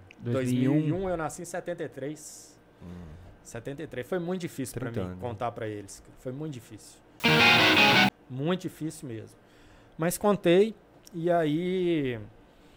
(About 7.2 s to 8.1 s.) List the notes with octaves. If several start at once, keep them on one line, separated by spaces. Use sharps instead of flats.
D#3 A#3
A#2 F#4 C5 F5 G#5
D#4 F#4 C5 C#5 E5
G#3 A3 C#4 G#4 C#5 G#5
C3 F3 G3 D#4 F#5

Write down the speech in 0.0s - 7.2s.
2001. 2001, eu nasci em 73. 73. Foi muito difícil para 30 mim anos, né? contar para eles. Foi muito difícil.